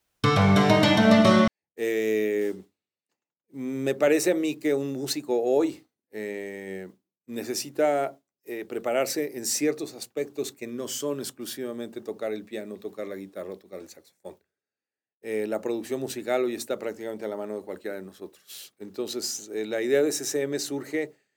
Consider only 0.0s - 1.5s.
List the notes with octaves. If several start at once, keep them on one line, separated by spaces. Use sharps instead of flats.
D3
G2
D3
D#4
D4
A3
D4
F#3